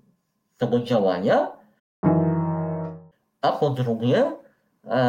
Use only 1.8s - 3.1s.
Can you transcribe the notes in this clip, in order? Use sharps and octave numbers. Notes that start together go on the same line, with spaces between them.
F#2 D#3 E3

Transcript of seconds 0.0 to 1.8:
tego działania,